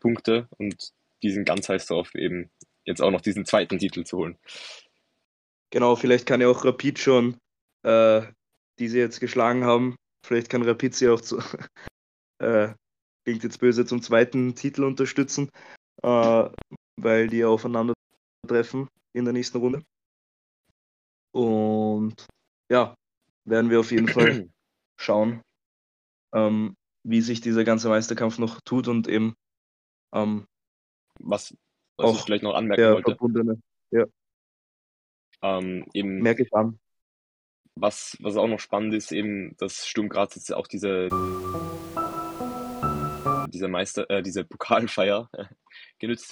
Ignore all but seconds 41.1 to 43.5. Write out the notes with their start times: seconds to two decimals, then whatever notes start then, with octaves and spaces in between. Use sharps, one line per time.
41.11 F#2 D6
41.54 E3
41.97 E4 E6
42.40 B3
42.83 D2 E6
43.25 C#3 D6